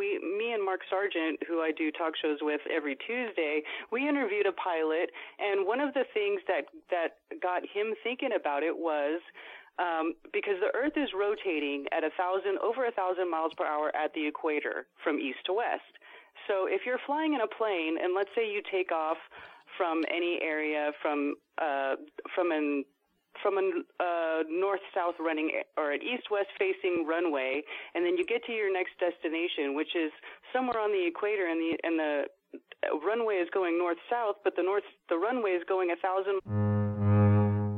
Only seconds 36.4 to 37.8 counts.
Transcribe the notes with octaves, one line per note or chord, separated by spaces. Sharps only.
G#2
G#2